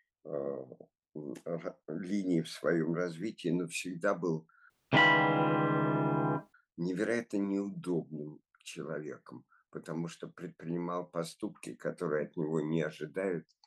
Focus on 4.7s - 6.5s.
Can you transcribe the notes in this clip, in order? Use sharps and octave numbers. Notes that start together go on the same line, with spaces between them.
C#2 D#3 E3 G3 F4 B5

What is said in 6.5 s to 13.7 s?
невероятно неудобным человеком, потому что предпринимал поступки, которые от него не ожидают,